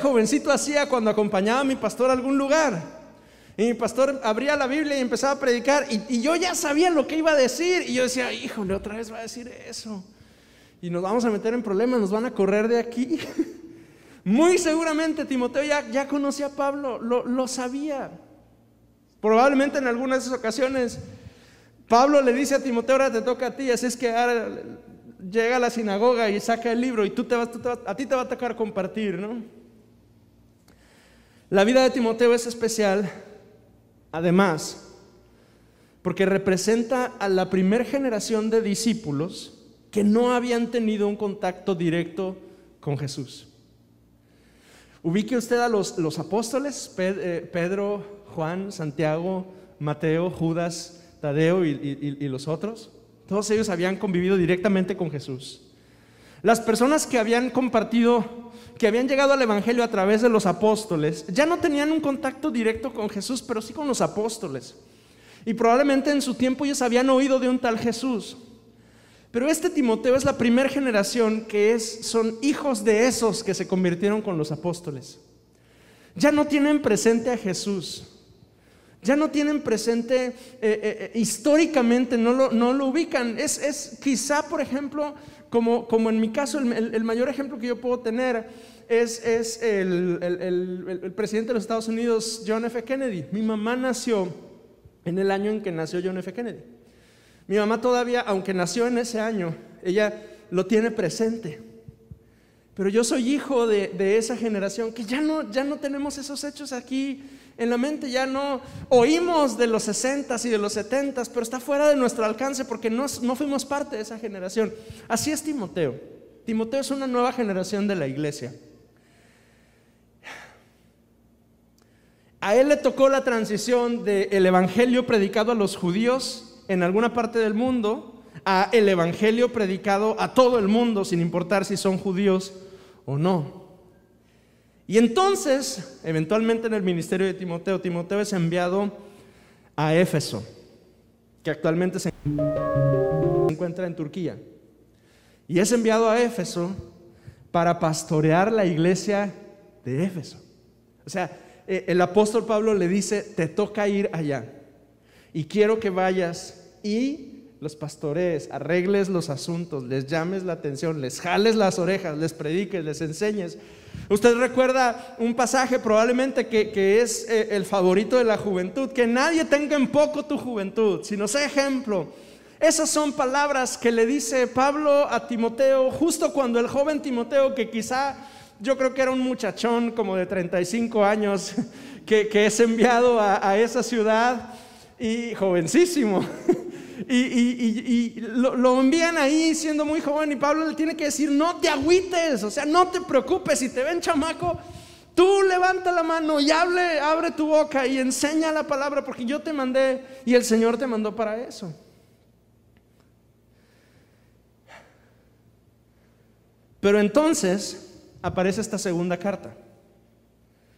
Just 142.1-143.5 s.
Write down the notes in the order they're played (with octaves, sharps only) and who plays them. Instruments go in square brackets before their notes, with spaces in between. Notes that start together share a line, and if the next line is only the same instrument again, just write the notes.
[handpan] D3
D#5
C#5
C#3
G4
D#3
F4
G4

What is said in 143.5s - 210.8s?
encuentra en Turquía. Y es enviado a Éfeso para pastorear la iglesia de Éfeso. O sea, eh, el apóstol Pablo le dice, te toca ir allá. Y quiero que vayas y los pastorees, arregles los asuntos, les llames la atención, les jales las orejas, les prediques, les enseñes Usted recuerda un pasaje probablemente que, es eh, el favorito de la juventud, que nadie tenga en poco tu juventud, sino sea ejemplo. Esas son palabras que le dice Pablo a Timoteo justo cuando el joven Timoteo, que quizá yo creo que era un muchachón como de 35 años, que, es enviado a esa ciudad y jovencísimo. y, lo, envían ahí siendo muy joven y Pablo le tiene que decir, no te agüites, o sea, no te preocupes, si te ven chamaco, tú levanta la mano y abre tu boca y enseña la palabra porque yo te mandé y el Señor te mandó para eso. Pero entonces aparece esta segunda carta.